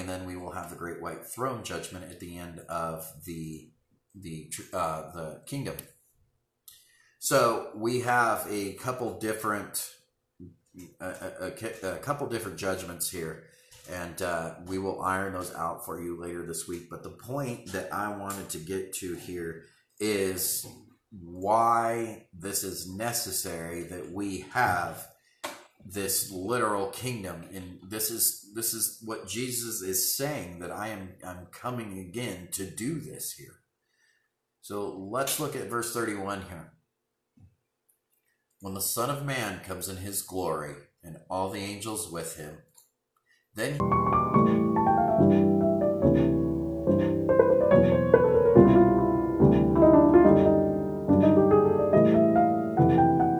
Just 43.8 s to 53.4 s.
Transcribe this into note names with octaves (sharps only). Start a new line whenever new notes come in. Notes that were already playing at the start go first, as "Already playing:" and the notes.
Already playing: E2 B2 G3 C6 C#6
C#6
C#6
D6
A2 E3 G3 C#6
A5
G5
F5
E5
G2 E3 G3
E5
D5
D2 C3 E3 C#5
G2 E3 G3 C5
C5
B4
C5
D5
E2 B2 F#3 C#5
C5
B4
A4
A#4
A#4
C2 B2 G3 F4
E4
F4
E4
D2 C3 E3 G3
E4
D#4
D4
D#4
F4
F#2 D3 G3 D#4
D#4
G2 D3 F#3 D4
D#4
G4
G#4
A4
D5
A2 E3 G3 D#5
E5
F5
F2 C3 E3 F#5
G5
F#5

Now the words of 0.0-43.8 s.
and then we will have the great white throne judgment at the end of the the uh, the kingdom. So we have a couple different a, a, a couple different judgments here and uh, we will iron those out for you later this week. But the point that I wanted to get to here is why this is necessary that we have this literal kingdom and this is this is what Jesus is saying that I am I'm coming again to do this here. So let's look at verse 31 here. When the son of man comes in his glory and all the angels with him then